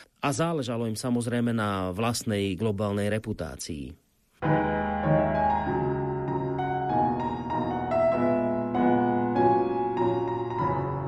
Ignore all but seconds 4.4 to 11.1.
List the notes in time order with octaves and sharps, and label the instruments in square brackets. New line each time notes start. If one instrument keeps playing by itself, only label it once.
[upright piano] D#2 D#3 G#3 D#4 [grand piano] B4
[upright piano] D#2 D#3 G#3 D#4 [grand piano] C#5
[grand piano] E5
G#5
A#5
[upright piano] C#2 C#3 F#3
[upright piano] C#2 C#3 F#3 [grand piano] A#5
[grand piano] F#5
[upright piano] E2 B2 A#3 D#4 [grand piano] G#5
[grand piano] A#5
[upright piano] E2 B2 A#3 D#4 [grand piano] A#5
[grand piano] F#5
E5
[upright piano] A#2 G#3 B3 [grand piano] E5
[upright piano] A#2 G#3 B3 [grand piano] F#5
[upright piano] A#2 F#3 C#4 [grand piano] G#5
[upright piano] A#2 F#3 C#4 [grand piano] A#5
[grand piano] A#5
A#5
[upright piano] F#1 E2 C#3 F#3 C#4 [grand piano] B5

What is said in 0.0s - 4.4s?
a záležalo im samozrejme na vlastnej globálnej reputácii.